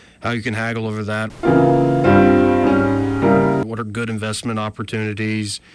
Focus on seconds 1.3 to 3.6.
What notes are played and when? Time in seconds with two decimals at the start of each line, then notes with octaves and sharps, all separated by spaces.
1.43 C#3 E3 A#3 F4
2.04 G2 G3 C4 F4
2.63 G#2 G3 C#4
3.22 C#3 G3 A#3 E4 A#4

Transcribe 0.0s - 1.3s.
how you can haggle over that.